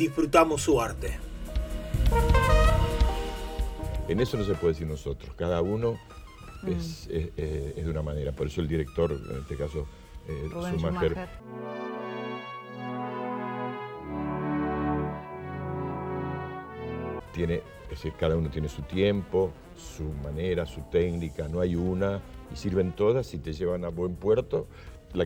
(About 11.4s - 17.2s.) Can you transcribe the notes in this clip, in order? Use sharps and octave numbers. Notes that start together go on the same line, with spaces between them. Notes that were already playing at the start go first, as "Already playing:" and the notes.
Already playing: B2 A3
D5
C#5
B2 G#3 B3 C#5
A4
G#4
D2 D3 F#3 A3 E4
F#4
E4
E2 C#3 F#3 F#4
E4
F#4
E2 B2 A3 A4